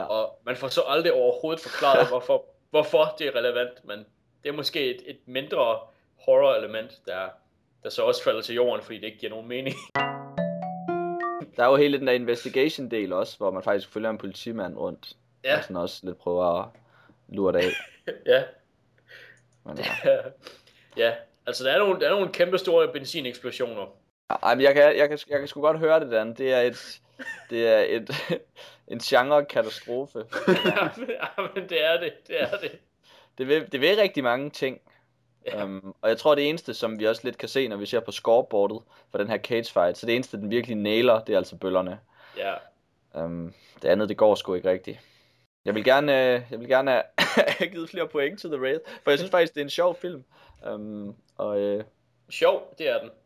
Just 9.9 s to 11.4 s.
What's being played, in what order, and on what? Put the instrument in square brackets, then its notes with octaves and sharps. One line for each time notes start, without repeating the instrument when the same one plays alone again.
[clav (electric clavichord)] C#3 B3 [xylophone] B6 F7
[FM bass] F3 [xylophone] D5 E5
[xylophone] F#5
[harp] F4
[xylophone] D6 A#6